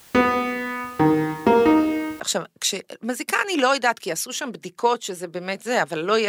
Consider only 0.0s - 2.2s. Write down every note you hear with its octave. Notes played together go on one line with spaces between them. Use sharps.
B3
D#3
A#3
D#4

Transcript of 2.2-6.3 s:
עכשיו, כשמזיקה אני לא יודעת, כי עשו שם בדיקות שזה באמת זה, אבל לא יהיה